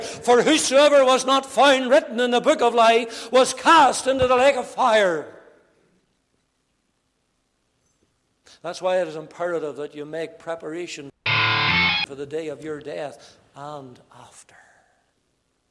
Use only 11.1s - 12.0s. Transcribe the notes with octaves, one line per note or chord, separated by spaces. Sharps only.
A2 D3
F2 A4
G#5